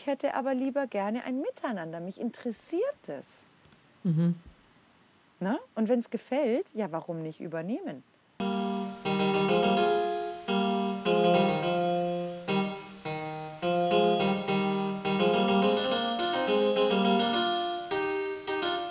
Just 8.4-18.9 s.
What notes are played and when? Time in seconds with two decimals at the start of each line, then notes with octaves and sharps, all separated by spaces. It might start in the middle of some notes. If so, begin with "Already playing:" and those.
Already playing: G3 A#3
9.05 D#3 G3
9.19 D#3 G3
9.34 D#3 G3
9.49 F3 G#3
9.63 G3 A#3
9.77 F4 G#4
10.48 G3 A#3
11.05 F3 G#3
11.24 F3
11.34 D#3 G3
11.48 D#3
11.63 F3
12.48 D#3 G3
13.05 D#3
13.63 F3
13.91 F3 G#3
14.20 D#3 G3
14.48 D#3 G3
15.05 D#3 G3
15.19 F3 G#3
15.34 G3 A#3
15.48 G3 A#3
15.62 G#3 C4
15.77 D4
15.84 C4
15.91 A#3 D4
16.19 D4 F4
16.33 C4 D#4
16.47 G#3 C4
16.76 G#3 C4
16.90 G3 A#3
17.05 G3 A#3
17.19 A#3 D4
17.33 D4 F4
17.91 D#4 G4
18.48 D#4 G4
18.62 D4 F4